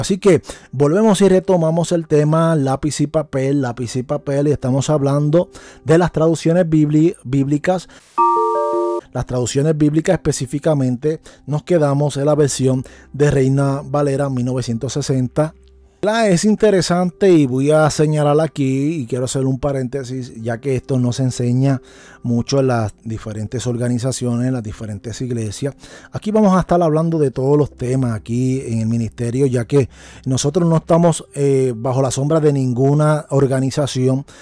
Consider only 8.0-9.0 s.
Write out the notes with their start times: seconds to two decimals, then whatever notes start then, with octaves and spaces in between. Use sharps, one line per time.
8.18 F4 A#5 D6
8.36 A4
8.55 D5
8.73 F4